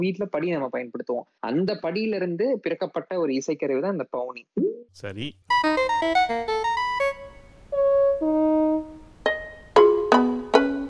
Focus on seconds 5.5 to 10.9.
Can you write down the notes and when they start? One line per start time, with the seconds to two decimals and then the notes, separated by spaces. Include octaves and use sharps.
5.51 B5
5.64 D#4
5.77 C5
5.89 A#5
6.02 E4
6.15 F#5
6.29 A#3
6.48 A4
6.64 A#5
6.77 B5
7.00 C#5
7.73 C#5
8.22 D#4
9.26 D#5
9.76 F4 F#4 G#4 B5
10.12 B3 B5
10.54 C#4 B4